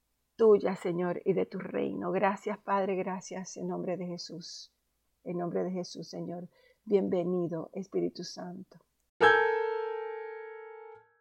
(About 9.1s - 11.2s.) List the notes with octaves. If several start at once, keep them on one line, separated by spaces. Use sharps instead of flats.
A4 A#4 G#5 E6 G6 G#6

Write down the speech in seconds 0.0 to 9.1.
tuya, Señor, y de tu reino. Gracias, Padre, gracias en nombre de Jesús. En nombre de Jesús, Señor. Bienvenido, Espíritu Santo.